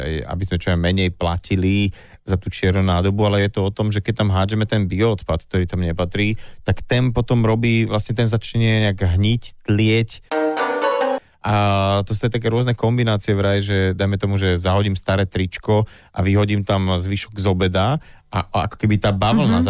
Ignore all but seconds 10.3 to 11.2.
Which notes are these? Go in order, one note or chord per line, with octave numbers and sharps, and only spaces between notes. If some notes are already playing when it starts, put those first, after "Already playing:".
D#3
C3 A#3 B3 D4
A4 B4 C#5
C4 G#5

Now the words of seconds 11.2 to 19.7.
a to sú také rôzne kombinácie vraj, že dajme tomu, že zahodím staré tričko a vyhodím tam zvyšok z obeda a, a ako keby tá bavlna mm-hmm.